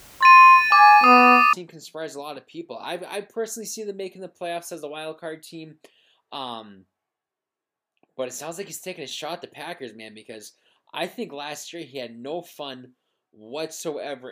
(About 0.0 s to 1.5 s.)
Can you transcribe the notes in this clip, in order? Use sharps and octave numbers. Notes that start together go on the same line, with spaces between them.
C6 A6 D#7
G#5 D6
B3 D#6